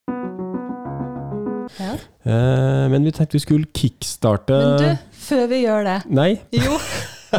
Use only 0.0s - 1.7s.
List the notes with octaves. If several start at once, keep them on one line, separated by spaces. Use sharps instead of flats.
B3
F#3
F#3
B3
B3
C#2
B3
C#2
G#3
B3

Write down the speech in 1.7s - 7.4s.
Ja. Eh, men vi tenkte vi skulle kickstarte Men du, før vi gjør det Nei, Jo.